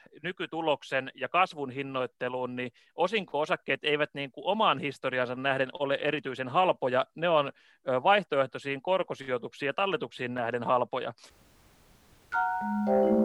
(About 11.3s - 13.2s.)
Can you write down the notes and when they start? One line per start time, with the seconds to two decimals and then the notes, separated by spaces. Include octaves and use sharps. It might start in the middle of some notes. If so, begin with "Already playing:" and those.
12.32 F#5 A#5 F6 F#6
12.61 G#3
12.87 G4 C5 D5 E5 G5
13.03 A3 E4